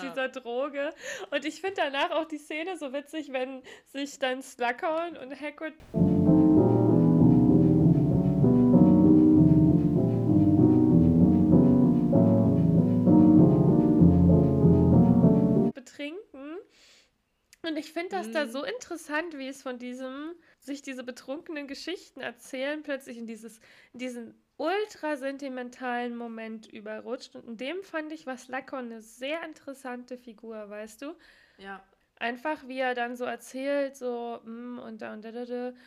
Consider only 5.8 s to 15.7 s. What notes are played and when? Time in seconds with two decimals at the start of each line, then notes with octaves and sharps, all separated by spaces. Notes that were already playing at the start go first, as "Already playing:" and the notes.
5.94 G1 F#2 D3 F3 A3
6.25 D#3 F#3 A3 C4 D#4
6.57 A#2 G3 C4 D#4 F#4
6.88 E3 G#3 B3 D4
7.18 C#2 B2 F#3 B3 D#4
7.49 E2 B2 G3 C4 D#4
7.80 D2 C3 F3
8.11 D2 C#3 F#3
8.42 B2 G3 B3 E4
8.73 F#2 D#3 F#3 A#3 D4
9.03 G#2 D#3 G3 B3
9.35 E1 D2 C3 D#3 F#3
9.66 D3 F3 A3
9.96 A#2 G3 C4 E4
10.27 G1 G2 D#3
10.58 B2 G3 C4 D#4 F#4
10.90 F1 E2 B2
11.20 F#2 D#3 F#3 A#3
11.51 C#3 F#3 B3 E4 G4
11.82 D3 F3 A#3
12.13 A2 F#3 A#3 C#4
12.44 E1 E2 C#3 F#3
12.74 A2 F#3 B3
13.06 G2 D#3 F#3 A#3 D#4
13.37 D2 C3 F3 G#3 C4
13.67 D#3 G3 A#3 D4 F#4
13.98 F1 F2 C#3 F3
14.29 C#3 F3 A3 C#4
14.60 F1 F2 C3 D#3 G#3
14.92 B2 F#3 A#3
15.22 C#3 F#3 A3 D4
15.54 D3 G3 A#3